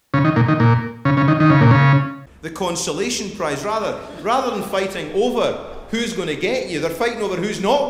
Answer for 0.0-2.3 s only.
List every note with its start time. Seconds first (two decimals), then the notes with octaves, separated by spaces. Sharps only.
0.14 C#3
0.25 D#3
0.36 A#2
0.48 D#3
0.60 A#2
1.05 C#3
1.17 C#3
1.28 D#3
1.40 D#3
1.50 C#3
1.61 A#2
1.71 C#3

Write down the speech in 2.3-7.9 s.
the consolation prize. Rather, rather than fighting over who's going to get you, they're fighting over who's not